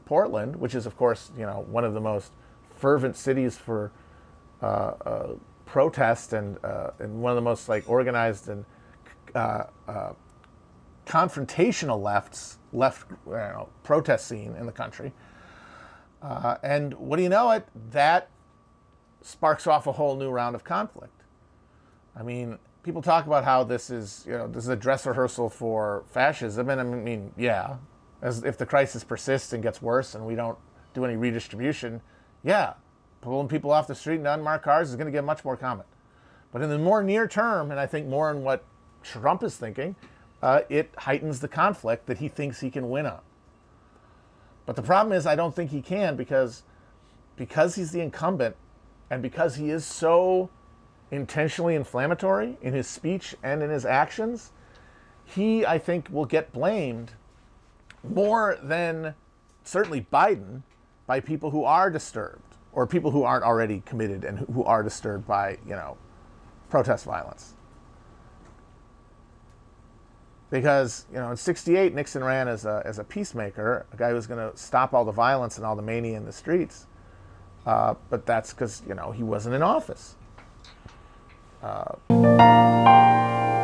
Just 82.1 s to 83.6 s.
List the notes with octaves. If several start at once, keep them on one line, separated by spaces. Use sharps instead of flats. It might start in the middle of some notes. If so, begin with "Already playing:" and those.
Already playing: A#2 F3 A#3
D5
F5 A#5
G5 C6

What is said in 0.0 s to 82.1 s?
Portland, which is, of course, you know, one of the most fervent cities for uh, uh, protest and uh, and one of the most like organized and uh, uh, confrontational lefts left you know, protest scene in the country. And what do you know it? That sparks off a whole new round of conflict. I mean, people talk about how this is, you know, this is a dress rehearsal for fascism, and I mean, yeah, as if the crisis persists and gets worse, and we don't do any redistribution, yeah, pulling people off the street in unmarked cars is going to get much more common. But in the more near term, and I think more in what Trump is thinking, uh, it heightens the conflict that he thinks he can win on. But the problem is, I don't think he can because because he's the incumbent, and because he is so intentionally inflammatory in his speech and in his actions, he, I think, will get blamed more than certainly Biden by people who are disturbed or people who aren't already committed and who are disturbed by, you know, protest violence. Because, you know, in 68, Nixon ran as a, as a peacemaker, a guy who was going to stop all the violence and all the mania in the streets. Uh, but that's because, you know, he wasn't in office. Uh,